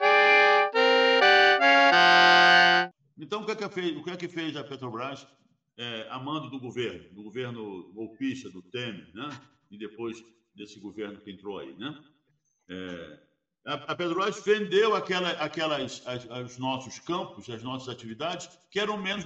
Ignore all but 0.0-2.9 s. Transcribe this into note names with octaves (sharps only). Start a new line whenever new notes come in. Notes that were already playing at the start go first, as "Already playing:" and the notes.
G#4 D5 G5
C4 A#4
G4 D5 F#5
C#4 F5
F3 F4 F#5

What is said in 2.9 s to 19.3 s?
Então, o que é que fez, o que é que fez a Petrobras é, a mando do governo, do governo golpista, do Temer, né? E depois desse governo que entrou aí, né? É, a, Petrobras vendeu aquela, aquelas, as, os nossos campos, as nossas atividades, que eram menos